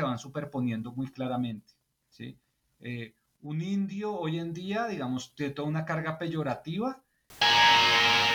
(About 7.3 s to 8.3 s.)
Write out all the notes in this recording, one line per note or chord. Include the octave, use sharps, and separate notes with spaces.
A#4 G#5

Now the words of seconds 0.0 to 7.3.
van superponiendo muy claramente, ¿sí? un indio hoy en día, digamos, tiene toda una carga peyorativa,